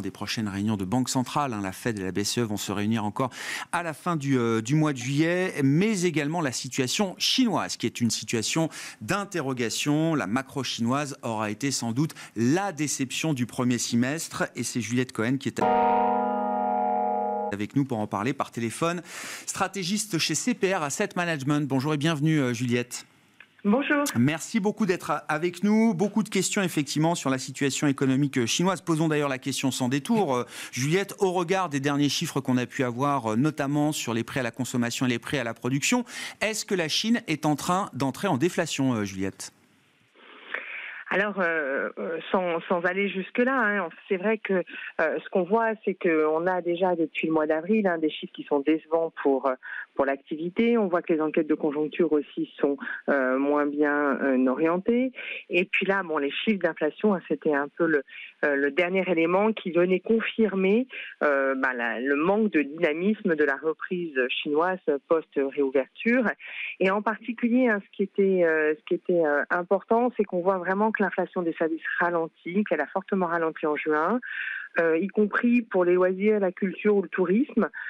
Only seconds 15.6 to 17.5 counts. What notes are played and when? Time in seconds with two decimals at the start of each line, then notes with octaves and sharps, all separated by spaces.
15.61 G#3 B3 A#4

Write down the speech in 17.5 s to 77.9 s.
avec nous pour en parler par téléphone, stratégiste chez CPR Asset Management. Bonjour et bienvenue Juliette. Merci beaucoup d'être avec nous. Beaucoup de questions effectivement sur la situation économique chinoise. Posons d'ailleurs la question sans détour. Euh, Juliette, au regard des derniers chiffres qu'on a pu avoir, euh, notamment sur les prêts à la consommation et les prêts à la production, est-ce que la Chine est en train d'entrer en déflation, euh, Juliette? Alors, euh, euh, sans, sans aller jusque-là, hein, c'est vrai que euh, ce qu'on voit, c'est qu'on a déjà depuis le mois d'avril hein, des chiffres qui sont décevants pour pour l'activité. On voit que les enquêtes de conjoncture aussi sont moins bien orientées. Et puis là, bon, les chiffres d'inflation, hein, c'était un peu le, le dernier élément qui venait confirmer bah, le manque de dynamisme de la reprise chinoise post-réouverture. Et en particulier, ce qui était ce qui était important, c'est qu'on voit vraiment que l'inflation des services ralentit, qu'elle a fortement ralenti en juin, euh, y compris pour les loisirs, la culture ou le tourisme.